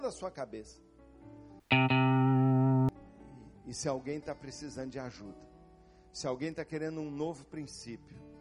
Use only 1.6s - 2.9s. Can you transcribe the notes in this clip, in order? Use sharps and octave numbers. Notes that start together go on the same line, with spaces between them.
C3
C3